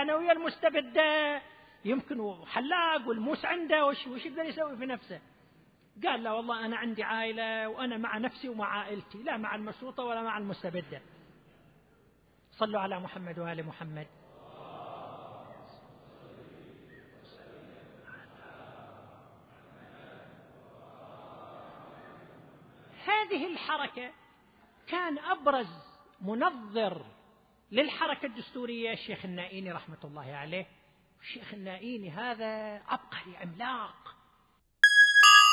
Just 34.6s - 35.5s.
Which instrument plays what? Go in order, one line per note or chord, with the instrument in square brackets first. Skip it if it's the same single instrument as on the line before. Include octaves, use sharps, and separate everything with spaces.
[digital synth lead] G#6
[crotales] D6 D#6 F7